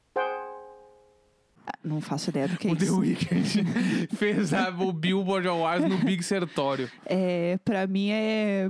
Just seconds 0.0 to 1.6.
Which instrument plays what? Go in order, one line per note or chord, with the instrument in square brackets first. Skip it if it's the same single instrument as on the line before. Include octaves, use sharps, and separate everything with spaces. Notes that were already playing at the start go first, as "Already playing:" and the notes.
[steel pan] G#4 C5 F#5 G5